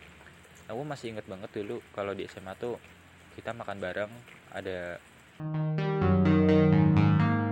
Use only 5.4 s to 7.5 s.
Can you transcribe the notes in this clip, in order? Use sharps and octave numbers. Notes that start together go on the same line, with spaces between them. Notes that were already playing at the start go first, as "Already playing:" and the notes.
Already playing: D#3
D#3
G3
F#2
D#3
D#3
G#2
G#2
A#3